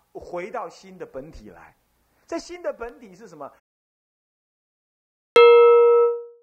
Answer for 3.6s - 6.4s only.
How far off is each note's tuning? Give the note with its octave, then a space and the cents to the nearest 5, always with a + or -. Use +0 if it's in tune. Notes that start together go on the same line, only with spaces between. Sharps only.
A#4 +25